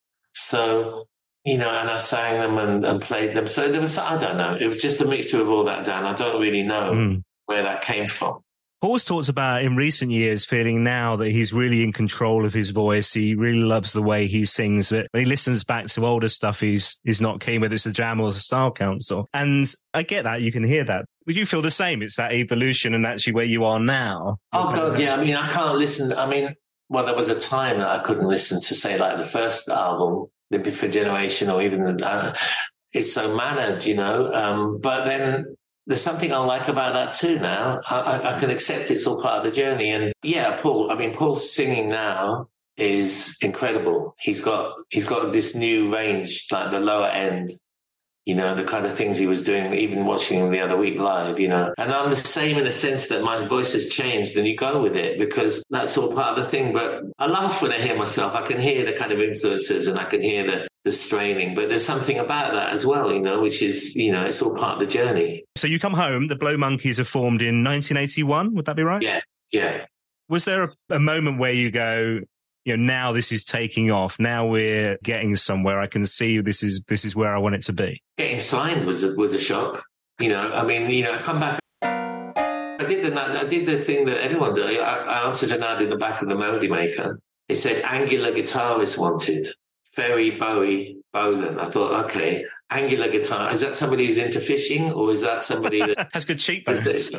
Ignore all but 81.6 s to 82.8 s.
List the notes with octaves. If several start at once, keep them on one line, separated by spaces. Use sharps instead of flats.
F#3 B3 A#4 D5 F5
D4 C#5 D#5 F5 G#5